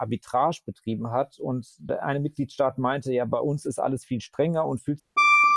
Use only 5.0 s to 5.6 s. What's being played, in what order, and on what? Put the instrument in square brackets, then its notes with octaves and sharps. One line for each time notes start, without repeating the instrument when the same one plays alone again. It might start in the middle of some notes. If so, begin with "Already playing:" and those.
[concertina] D6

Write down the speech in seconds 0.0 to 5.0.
Arbitrage betrieben hat und der eine Mitgliedstaat meinte, ja, bei uns ist alles viel strenger und fühlt